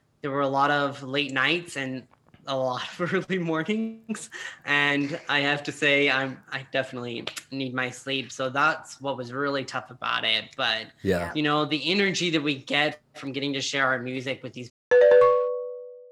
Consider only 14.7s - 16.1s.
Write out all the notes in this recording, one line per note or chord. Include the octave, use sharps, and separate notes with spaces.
B4
D5
B4
C#6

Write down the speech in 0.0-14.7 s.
there were a lot of late nights and a lot of early mornings. And I have to say I'm I definitely need my sleep. So that's what was really tough about it. But yeah. you know, the energy that we get from getting to share our music with these